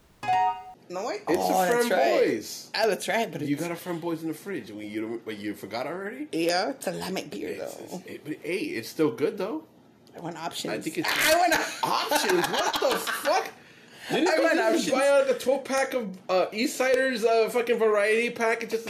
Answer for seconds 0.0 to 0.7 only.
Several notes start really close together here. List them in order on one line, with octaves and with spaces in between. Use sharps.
G#4 F#5 A#5